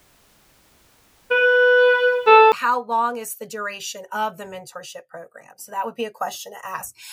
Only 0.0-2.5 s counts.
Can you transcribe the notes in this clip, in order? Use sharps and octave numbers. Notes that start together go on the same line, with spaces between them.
B4
A4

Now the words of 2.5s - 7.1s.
How long is the duration of the mentorship program? So that would be a question to ask.